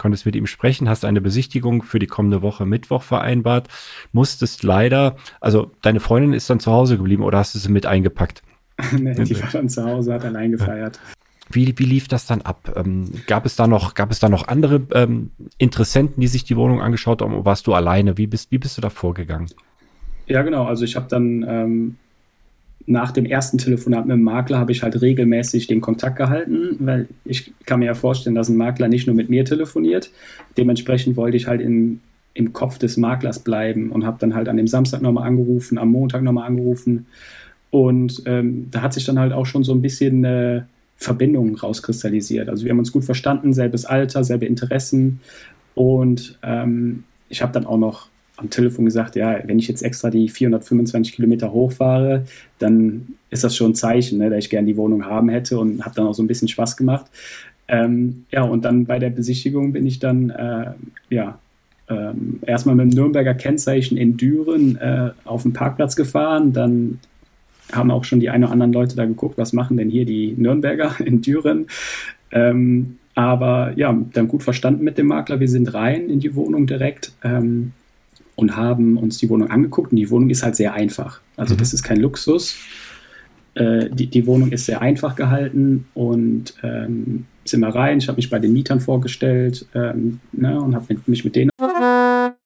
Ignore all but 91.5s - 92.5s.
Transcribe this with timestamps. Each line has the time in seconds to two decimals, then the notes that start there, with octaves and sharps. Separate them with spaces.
91.61 C4
91.67 F#4
91.73 F4
91.79 B3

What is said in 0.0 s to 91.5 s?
konntest mit ihm sprechen, hast eine Besichtigung für die kommende Woche Mittwoch vereinbart, musstest leider, also deine Freundin ist dann zu Hause geblieben oder hast du sie mit eingepackt? nee, die war dann zu Hause, hat allein gefeiert. Wie, wie lief das dann ab? Ähm, gab es da noch, gab es da noch andere ähm, Interessenten, die sich die Wohnung angeschaut haben? Warst du alleine? Wie bist, wie bist du da vorgegangen? Ja, genau. Also ich habe dann ähm, nach dem ersten Telefonat mit dem Makler habe ich halt regelmäßig den Kontakt gehalten, weil ich kann mir ja vorstellen, dass ein Makler nicht nur mit mir telefoniert. Dementsprechend wollte ich halt in, im Kopf des Maklers bleiben und habe dann halt an dem Samstag nochmal angerufen, am Montag nochmal angerufen. Und ähm, da hat sich dann halt auch schon so ein bisschen eine Verbindung rauskristallisiert. Also wir haben uns gut verstanden, selbes Alter, selbe Interessen. Und ähm, ich habe dann auch noch am Telefon gesagt, ja, wenn ich jetzt extra die 425 Kilometer hochfahre, dann ist das schon ein Zeichen, ne, dass ich gerne die Wohnung haben hätte und habe dann auch so ein bisschen Spaß gemacht. Ähm, ja, und dann bei der Besichtigung bin ich dann, äh, ja, ähm, erstmal mit dem Nürnberger Kennzeichen in Düren äh, auf den Parkplatz gefahren. Dann haben auch schon die ein oder anderen Leute da geguckt, was machen denn hier die Nürnberger in Düren. Ähm, aber ja, dann gut verstanden mit dem Makler. Wir sind rein in die Wohnung direkt. Ähm, und haben uns die Wohnung angeguckt. Und die Wohnung ist halt sehr einfach. Also mhm. das ist kein Luxus. Äh, die, die Wohnung ist sehr einfach gehalten und ähm, sind wir rein. Ich habe mich bei den Mietern vorgestellt ähm, ne, und habe mich mit denen